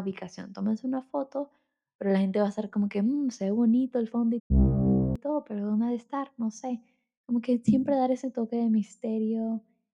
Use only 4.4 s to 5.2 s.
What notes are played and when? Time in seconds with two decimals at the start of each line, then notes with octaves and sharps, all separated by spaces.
4.50 C2